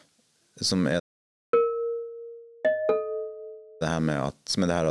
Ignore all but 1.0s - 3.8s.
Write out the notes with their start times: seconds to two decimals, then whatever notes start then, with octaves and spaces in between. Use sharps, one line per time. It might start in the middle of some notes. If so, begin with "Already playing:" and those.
1.53 A#4
2.65 D#5
2.89 A4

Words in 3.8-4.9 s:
det her med at, er det her